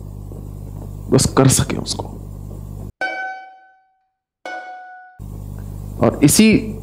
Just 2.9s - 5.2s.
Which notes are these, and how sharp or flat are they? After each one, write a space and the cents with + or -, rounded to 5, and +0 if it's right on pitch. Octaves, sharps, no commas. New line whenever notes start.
F#5 +40
F#5 -5